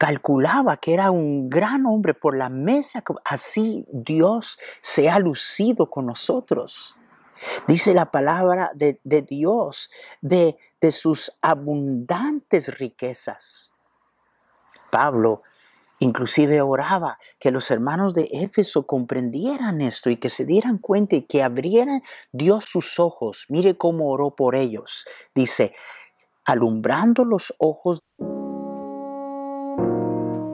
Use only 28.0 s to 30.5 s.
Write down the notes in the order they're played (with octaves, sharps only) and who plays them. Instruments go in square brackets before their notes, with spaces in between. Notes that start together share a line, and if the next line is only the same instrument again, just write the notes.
[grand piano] F3 G#3 D#4 G#4 [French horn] C#4
[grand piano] A#2 F#3 A#3 F4 C5 [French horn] D#4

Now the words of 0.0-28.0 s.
calculaba que era un gran hombre por la mesa, así Dios se ha lucido con nosotros. Dice la palabra de, Dios, de, de sus abundantes riquezas. Pablo inclusive oraba que los hermanos de Éfeso comprendieran esto y que se dieran cuenta y que abrieran Dios sus ojos. Mire cómo oró por ellos. Dice, alumbrando los ojos